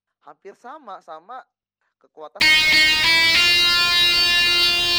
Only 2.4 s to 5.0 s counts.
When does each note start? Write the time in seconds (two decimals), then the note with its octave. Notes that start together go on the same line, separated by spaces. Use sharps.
2.42 D#4
2.73 D#4
3.04 E4
3.35 F4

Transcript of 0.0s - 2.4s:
hampir sama sama kekuatan